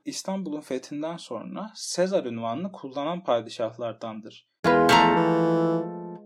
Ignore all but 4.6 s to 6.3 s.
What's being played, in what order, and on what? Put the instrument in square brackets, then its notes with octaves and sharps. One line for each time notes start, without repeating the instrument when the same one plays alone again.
[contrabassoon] E2 [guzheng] G#3 F4 B4
[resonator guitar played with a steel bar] F3 A3 A#5
[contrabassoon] E3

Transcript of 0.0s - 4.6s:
İstanbul'un fethinden sonra Sezar ünvanını kullanan padişahlardandır.